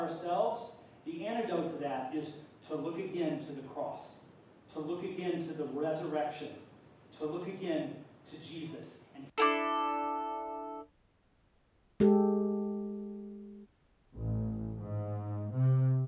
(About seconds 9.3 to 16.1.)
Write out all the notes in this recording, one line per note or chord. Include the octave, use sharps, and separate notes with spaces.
D4 E4 A4
G#3 G4 A4
A1
G#2
C3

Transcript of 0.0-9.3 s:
ourselves, the antidote to that is to look again to the cross, to look again to the resurrection, to look again to Jesus, and